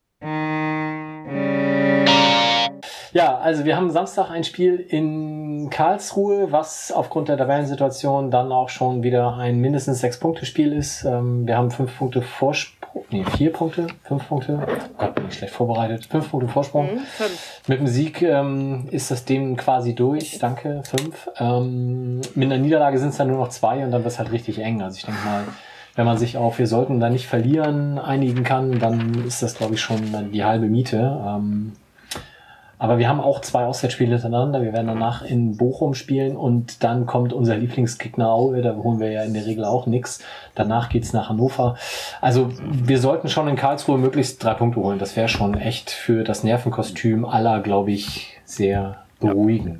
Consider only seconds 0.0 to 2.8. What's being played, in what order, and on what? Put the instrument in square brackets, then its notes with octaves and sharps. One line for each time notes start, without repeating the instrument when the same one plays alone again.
[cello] D#3
C#3 G3
[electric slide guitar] D5 F5 A#5